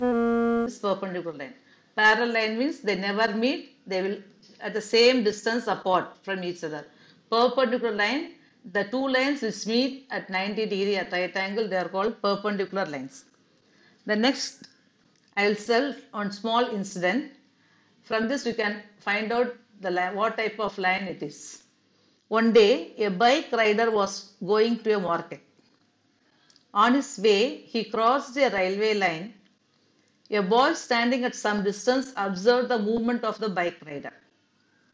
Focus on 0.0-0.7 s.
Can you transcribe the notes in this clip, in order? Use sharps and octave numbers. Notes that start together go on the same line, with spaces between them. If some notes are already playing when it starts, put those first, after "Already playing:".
B3
A#3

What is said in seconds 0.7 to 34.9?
is perpendicular line. Parallel line means they never meet, they will at the same distance apart from each other. Perpendicular line, the two lines which meet at 90 degree at right angle, they are called perpendicular lines. The next I will tell on small incident. From this we can find out the li- what type of line it is. One day a bike rider was going to a market. On his way he crossed a railway line. A boy standing at some distance observed the movement of the bike rider.